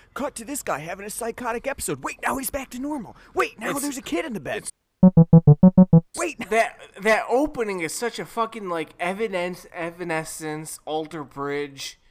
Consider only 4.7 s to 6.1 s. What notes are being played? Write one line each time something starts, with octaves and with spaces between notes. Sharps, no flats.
F#3
E3
E3
D3
F#3
F#3
E3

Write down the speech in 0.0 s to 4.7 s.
Cut to this guy having a psychotic episode. Wait, now he's back to normal. Wait, now there's a kid in the bed.